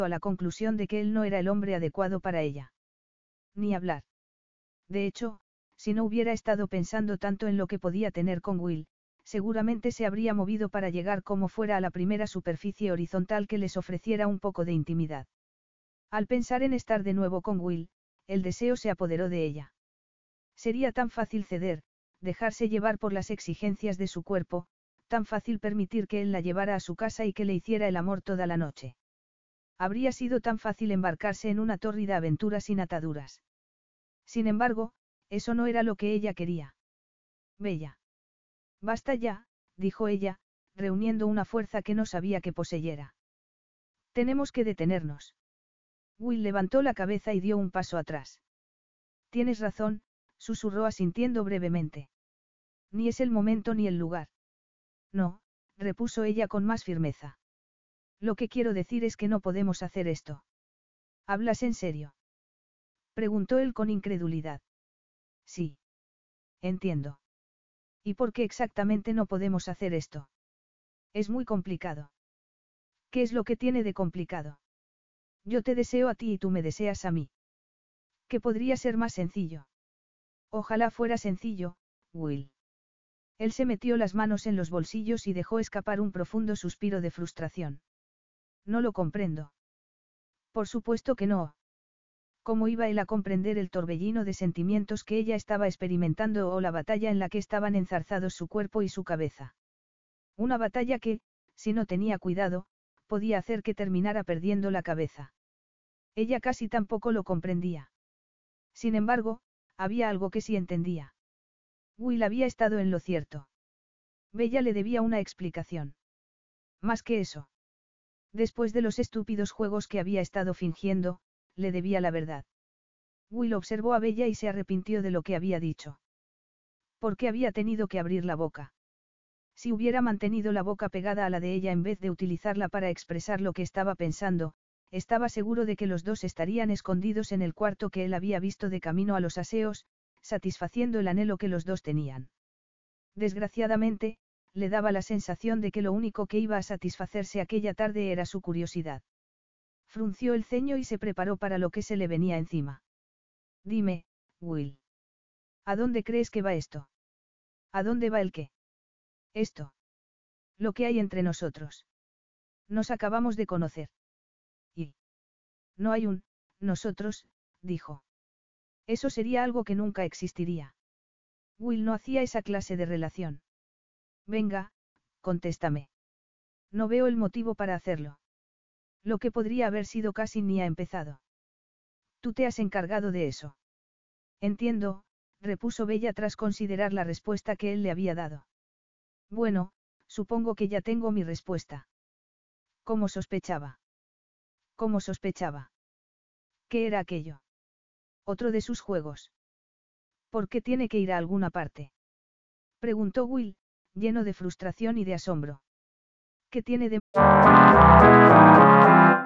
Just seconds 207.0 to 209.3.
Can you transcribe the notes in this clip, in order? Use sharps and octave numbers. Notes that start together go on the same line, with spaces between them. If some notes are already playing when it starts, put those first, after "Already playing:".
D#2 D3 G3
C3 F3 G#3 B3 D4
D2 C3 E3 G3
B2 G#3 B3 E4 G#4
A2 E3 G3 A#3 D#4
C#3 F3 G#3 C#4
E3 G3 C4 F4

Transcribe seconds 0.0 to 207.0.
a la conclusión de que él no era el hombre adecuado para ella. Ni hablar. De hecho, si no hubiera estado pensando tanto en lo que podía tener con Will, seguramente se habría movido para llegar como fuera a la primera superficie horizontal que les ofreciera un poco de intimidad. Al pensar en estar de nuevo con Will, el deseo se apoderó de ella. Sería tan fácil ceder, dejarse llevar por las exigencias de su cuerpo, tan fácil permitir que él la llevara a su casa y que le hiciera el amor toda la noche. Habría sido tan fácil embarcarse en una tórrida aventura sin ataduras. Sin embargo, eso no era lo que ella quería. Bella. Basta ya, dijo ella, reuniendo una fuerza que no sabía que poseyera. Tenemos que detenernos. Will levantó la cabeza y dio un paso atrás. Tienes razón, susurró asintiendo brevemente. Ni es el momento ni el lugar. No, repuso ella con más firmeza. Lo que quiero decir es que no podemos hacer esto. ¿Hablas en serio? Preguntó él con incredulidad. Sí. Entiendo. ¿Y por qué exactamente no podemos hacer esto? Es muy complicado. ¿Qué es lo que tiene de complicado? Yo te deseo a ti y tú me deseas a mí. ¿Qué podría ser más sencillo? Ojalá fuera sencillo, Will. Él se metió las manos en los bolsillos y dejó escapar un profundo suspiro de frustración. No lo comprendo. Por supuesto que no. ¿Cómo iba él a comprender el torbellino de sentimientos que ella estaba experimentando o la batalla en la que estaban enzarzados su cuerpo y su cabeza? Una batalla que, si no tenía cuidado, podía hacer que terminara perdiendo la cabeza. Ella casi tampoco lo comprendía. Sin embargo, había algo que sí entendía. Will había estado en lo cierto. Bella le debía una explicación. Más que eso. Después de los estúpidos juegos que había estado fingiendo, le debía la verdad. Will observó a Bella y se arrepintió de lo que había dicho. ¿Por qué había tenido que abrir la boca? Si hubiera mantenido la boca pegada a la de ella en vez de utilizarla para expresar lo que estaba pensando, estaba seguro de que los dos estarían escondidos en el cuarto que él había visto de camino a los aseos, satisfaciendo el anhelo que los dos tenían. Desgraciadamente, le daba la sensación de que lo único que iba a satisfacerse aquella tarde era su curiosidad. Frunció el ceño y se preparó para lo que se le venía encima. Dime, Will. ¿A dónde crees que va esto? ¿A dónde va el qué? Esto. Lo que hay entre nosotros. Nos acabamos de conocer. Y. No hay un, nosotros, dijo. Eso sería algo que nunca existiría. Will no hacía esa clase de relación. Venga, contéstame. No veo el motivo para hacerlo. Lo que podría haber sido casi ni ha empezado. Tú te has encargado de eso. Entiendo, repuso Bella tras considerar la respuesta que él le había dado. Bueno, supongo que ya tengo mi respuesta. ¿Cómo sospechaba? ¿Cómo sospechaba? ¿Qué era aquello? Otro de sus juegos. ¿Por qué tiene que ir a alguna parte? Preguntó Will, lleno de frustración y de asombro. ¿Qué tiene de